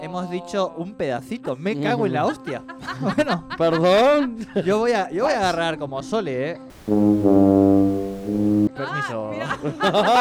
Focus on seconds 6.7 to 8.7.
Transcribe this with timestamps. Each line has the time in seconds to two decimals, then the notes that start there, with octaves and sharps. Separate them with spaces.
6.88 G#2
7.22 G2
8.25 G#2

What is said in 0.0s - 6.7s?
Hemos dicho un pedacito. Me cago en la hostia. bueno, Perdón. yo voy a, yo voy a agarrar como Sole, ¿eh?